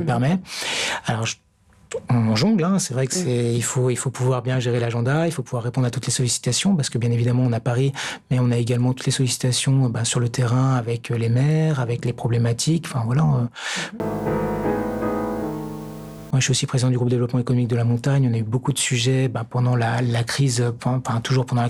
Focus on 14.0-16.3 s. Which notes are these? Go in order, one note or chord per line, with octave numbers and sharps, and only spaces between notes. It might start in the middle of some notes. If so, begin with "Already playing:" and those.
Already playing: G#1 G#2 E3 A3
G#1 G#2 E3 A3
A2 G#3 B3 D#4 G#4
A2 G#3 B3 D#4 G#4
D#3 A3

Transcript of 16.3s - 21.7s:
Moi je suis aussi président du groupe développement économique de la montagne. On a eu beaucoup de sujets ben, pendant la, la crise, enfin toujours pendant la